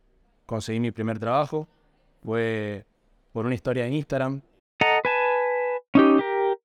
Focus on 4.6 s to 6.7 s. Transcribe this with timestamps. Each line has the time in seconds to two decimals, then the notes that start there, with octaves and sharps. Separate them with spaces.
4.81 A4 D#5 F#5 A#5
5.05 B4 G#5 A5
5.95 C#4 D#4 G4
6.19 G4 A#4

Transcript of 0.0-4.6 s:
conseguí mi primer trabajo. Fue por una historia en Instagram.